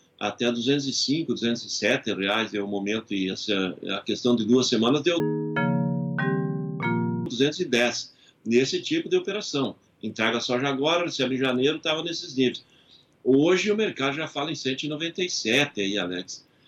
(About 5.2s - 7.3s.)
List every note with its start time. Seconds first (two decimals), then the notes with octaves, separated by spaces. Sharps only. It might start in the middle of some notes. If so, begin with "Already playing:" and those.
Already playing: D#3 A#3 D#4 G#4
5.56 C#3 F3 A#3
6.19 D#3 G3 C4 G4
6.80 A#2 F3 A#3 F4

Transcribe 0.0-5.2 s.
até 205, 207 reais é o momento, e essa, a questão de duas semanas deu